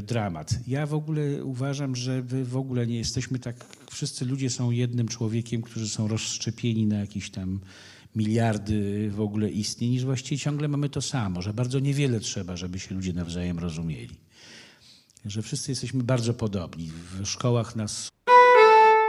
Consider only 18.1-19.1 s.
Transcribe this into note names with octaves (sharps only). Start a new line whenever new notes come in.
B4
A4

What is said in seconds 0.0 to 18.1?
dramat. Ja w ogóle uważam, że w ogóle nie jesteśmy tak, wszyscy ludzie są jednym człowiekiem, którzy są rozszczepieni na jakieś tam miliardy w ogóle istnień, niż właściwie ciągle mamy to samo, że bardzo niewiele trzeba, żeby się ludzie nawzajem rozumieli że wszyscy jesteśmy bardzo podobni. W szkołach nas